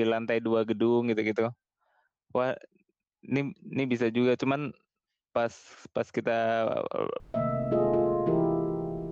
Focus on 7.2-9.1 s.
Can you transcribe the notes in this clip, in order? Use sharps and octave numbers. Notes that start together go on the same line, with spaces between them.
C3 D#3 A3 A#3 D#5 E5
G#3 A#3 F4 G#4 A4 D#5
F4
E3 E4 G4 A#4